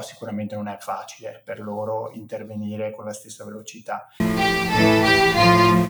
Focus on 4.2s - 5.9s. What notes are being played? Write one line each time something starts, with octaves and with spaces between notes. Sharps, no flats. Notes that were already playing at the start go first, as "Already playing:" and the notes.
Already playing: A2 F3
G4
A2 E3 A4
G4
A2 F3 F4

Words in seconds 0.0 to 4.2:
sicuramente non è facile per loro intervenire con la stessa velocità,